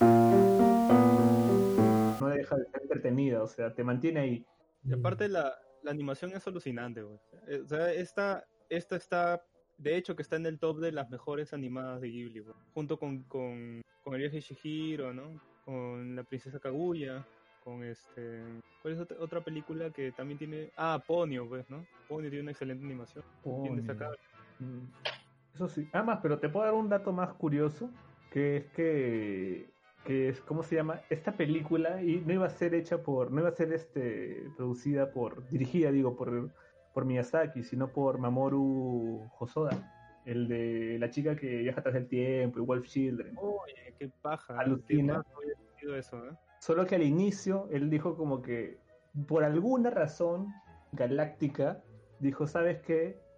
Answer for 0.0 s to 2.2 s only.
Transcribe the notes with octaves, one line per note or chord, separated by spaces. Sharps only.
A#2 F4
G3
A#3
A#2 B3
A#2
G3
A2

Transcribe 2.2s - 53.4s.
no deja de ser entretenida, o sea, te mantiene ahí. Y aparte la, la animación es alucinante, güey. O sea, esta, esta está, de hecho, que está en el top de las mejores animadas de Ghibli, güey. Junto con, con, con el viaje de Shihiro, ¿no? Con la princesa Kaguya, con este... ¿Cuál es otra, otra película que también tiene... Ah, Ponyo, pues, ¿no? Ponyo tiene una excelente animación. Destacable. Mm. Eso sí. Ah, más, pero te puedo dar un dato más curioso, que es que, que es, ¿cómo se llama? Esta película y no iba a ser hecha por, no iba a ser este, producida por, dirigida, digo, por, por Miyazaki, sino por Mamoru Hosoda, el de la chica que viaja tras el tiempo y Wolf Children. Oye, qué paja. Alucina. Qué eso, ¿eh? Solo que al inicio él dijo como que por alguna razón galáctica dijo, ¿sabes qué?